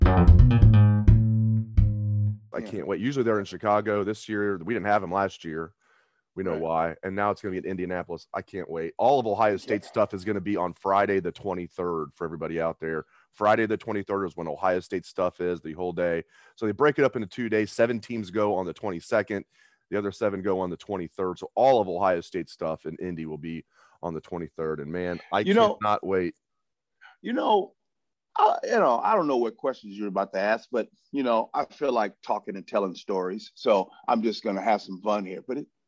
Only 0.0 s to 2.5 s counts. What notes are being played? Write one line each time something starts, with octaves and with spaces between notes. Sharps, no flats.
F2
F#2
F2
F2
B2
A#2
A2
G#2
A2
G#2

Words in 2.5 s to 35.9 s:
I yeah. can't wait. Usually they're in Chicago. This year we didn't have them last year. We know right. why. And now it's going to be in Indianapolis. I can't wait. All of Ohio State yeah. stuff is going to be on Friday, the 23rd, for everybody out there. Friday, the 23rd is when Ohio State stuff is the whole day. So they break it up into two days. Seven teams go on the 22nd, the other seven go on the 23rd. So all of Ohio State stuff in Indy will be on the 23rd. And man, I you cannot know, wait. You know, I, you know, I don't know what questions you're about to ask, but you know, I feel like talking and telling stories. So I'm just going to have some fun here. But it,